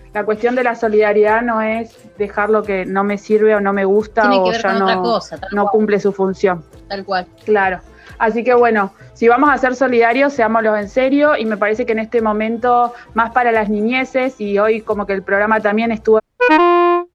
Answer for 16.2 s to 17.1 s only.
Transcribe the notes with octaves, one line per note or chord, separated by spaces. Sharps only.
B4
D#4
F4